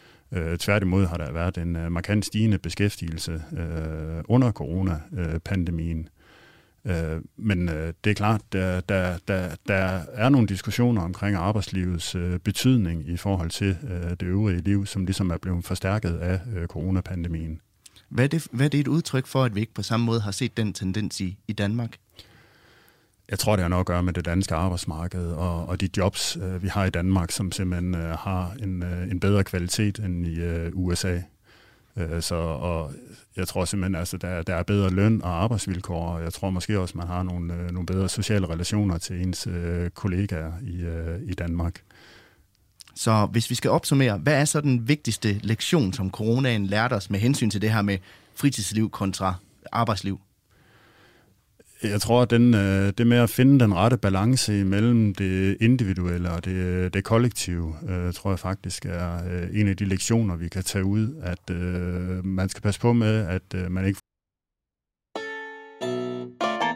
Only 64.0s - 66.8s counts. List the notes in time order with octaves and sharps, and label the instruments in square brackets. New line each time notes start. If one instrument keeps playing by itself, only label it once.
[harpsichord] C#4 [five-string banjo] A4
[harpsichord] B1 E5 A5
[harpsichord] C#3 A3 C#4 [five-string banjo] F4 D5
[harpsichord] E2 [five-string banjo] A#3 A4 A5